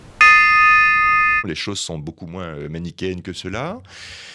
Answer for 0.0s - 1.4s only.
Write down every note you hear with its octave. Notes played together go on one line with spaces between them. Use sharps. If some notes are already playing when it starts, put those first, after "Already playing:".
D#6 A6 C7 D#7